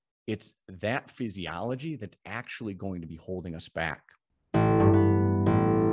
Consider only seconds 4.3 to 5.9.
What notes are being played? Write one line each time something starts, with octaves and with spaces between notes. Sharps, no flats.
A1
G2
B3
A1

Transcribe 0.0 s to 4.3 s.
It's that physiology that's actually going to be holding us back.